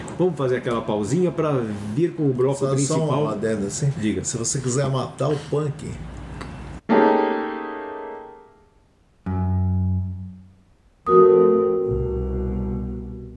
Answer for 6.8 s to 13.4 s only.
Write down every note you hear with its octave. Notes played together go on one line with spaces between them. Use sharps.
A3 A#3 C#4 D#4 G4 G#4
F#2
F3 A3 C4 F#4 A#4 D#6
C2 B2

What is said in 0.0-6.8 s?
Vamos fazer aquela pausinha para vir com o bloco Só, só principal. uma adenda assim. Diga. Se você quiser matar o punk,